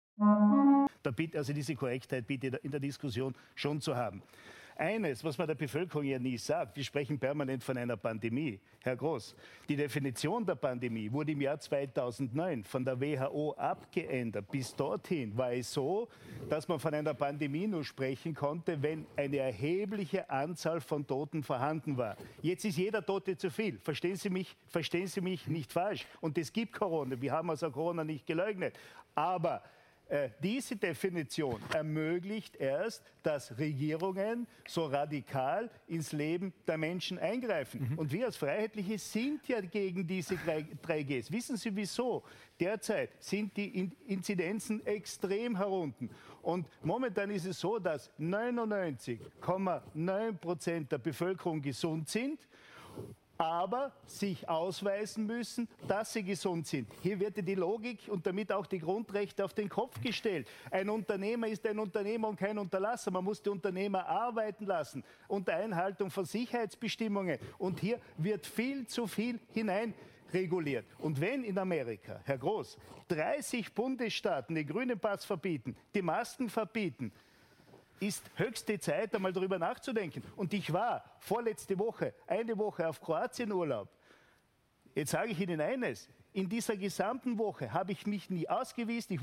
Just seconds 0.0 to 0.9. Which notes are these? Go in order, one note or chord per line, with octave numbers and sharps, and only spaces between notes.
G#3
G#3
C#4
C#4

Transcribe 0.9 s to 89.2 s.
Da bitte, also diese Korrektheit bitte in der Diskussion schon zu haben. Eines, was man der Bevölkerung ja nie sagt, wir sprechen permanent von einer Pandemie. Herr Groß, die Definition der Pandemie wurde im Jahr 2009 von der WHO abgeändert. Bis dorthin war es so, dass man von einer Pandemie nur sprechen konnte, wenn eine erhebliche Anzahl von Toten vorhanden war. Jetzt ist jeder Tote zu viel. Verstehen Sie mich, verstehen Sie mich nicht falsch. Und es gibt Corona. Wir haben also Corona nicht geleugnet. Aber äh, diese Definition ermöglicht erst, dass Regierungen so radikal ins Leben der Menschen eingreifen. Mhm. Und wir als Freiheitliche sind ja gegen diese 3Gs. Wissen Sie wieso? Derzeit sind die Inzidenzen extrem herunten. Und momentan ist es so, dass 99,9 Prozent der Bevölkerung gesund sind aber sich ausweisen müssen, dass sie gesund sind. Hier wird die Logik und damit auch die Grundrechte auf den Kopf gestellt. Ein Unternehmer ist ein Unternehmer und kein Unterlasser. Man muss die Unternehmer arbeiten lassen unter Einhaltung von Sicherheitsbestimmungen. Und hier wird viel zu viel hinein reguliert. Und wenn in Amerika, Herr Groß, 30 Bundesstaaten den grünen Pass verbieten, die Masken verbieten, ist höchste Zeit, einmal darüber nachzudenken. Und ich war vorletzte Woche, eine Woche auf Kroatienurlaub. Jetzt sage ich Ihnen eines, in dieser gesamten Woche habe ich mich nie ausgewiesen, ich